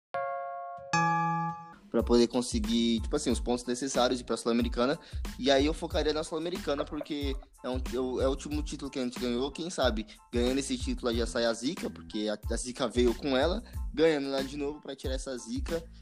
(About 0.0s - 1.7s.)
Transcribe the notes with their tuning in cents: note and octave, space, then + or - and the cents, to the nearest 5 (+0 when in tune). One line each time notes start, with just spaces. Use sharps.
C#5 -20 F5 +0
E3 +0 G#5 +20 D6 +0